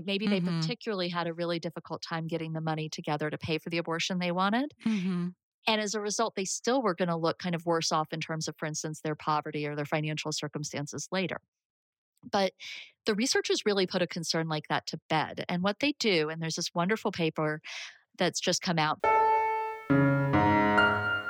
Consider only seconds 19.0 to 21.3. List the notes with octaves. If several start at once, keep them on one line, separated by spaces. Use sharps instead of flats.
A4
C#3
G#2
F6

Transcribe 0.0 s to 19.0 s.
maybe mm-hmm. they particularly had a really difficult time getting the money together to pay for the abortion they wanted. Mm-hmm. And as a result, they still were going to look kind of worse off in terms of, for instance, their poverty or their financial circumstances later. But the researchers really put a concern like that to bed. And what they do, and there's this wonderful paper that's just come out